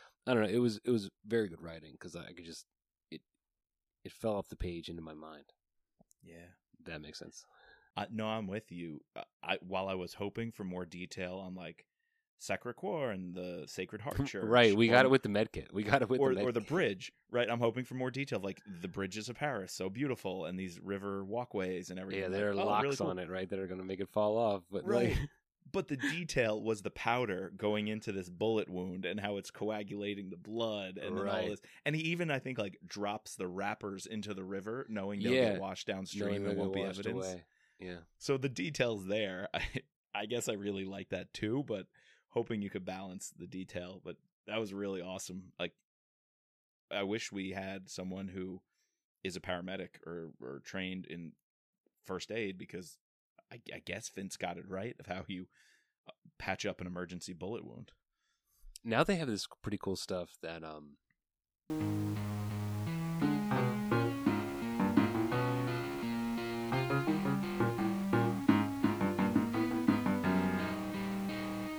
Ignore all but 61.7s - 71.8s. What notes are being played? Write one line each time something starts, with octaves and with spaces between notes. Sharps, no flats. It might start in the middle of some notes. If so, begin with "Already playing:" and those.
Already playing: D#3
G#2
G#2
G#2
E3
D3 G#3
C3
B2 G#3
A#2 C#4
G#2 F4
A#3
G2
G#2 F4
A2
B2 C#4
F4
A#3
F4
C3 F4
C#3
D#3 G3
C#3
F4
A#2
A2 G3
A#2 C#4
G#2 C#4
G#2 F4
G2
G2 A#3
G#2
A2 B3
A2
G#2 B3
G2
F#2 G3
D#4
G3
D#4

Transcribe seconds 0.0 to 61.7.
I don't know. It was it was very good writing because I could just it it fell off the page into my mind. Yeah. That makes sense. I, no, I'm with you. I while I was hoping for more detail on like Sacre Coeur and the Sacred Heart Church, right, we got it with the medkit. We got it with or the med or the bridge, right? I'm hoping for more detail, like the bridges of Paris, so beautiful, and these river walkways and everything. Yeah, there are oh, locks really cool. on it, right, that are going to make it fall off. But Right. like, But the detail was the powder going into this bullet wound and how it's coagulating the blood and then all Right. this. And he even, I think, like drops the wrappers into the river, knowing they'll Yeah. get washed downstream and won't be evidence. away. Yeah. So the details there, I, I guess I really like that too, but hoping you could balance the detail. But that was really awesome. Like, I wish we had someone who is a paramedic or, or trained in first aid because I, I guess Vince got it right of how you uh, patch up an emergency bullet wound. Now they have this pretty cool stuff that um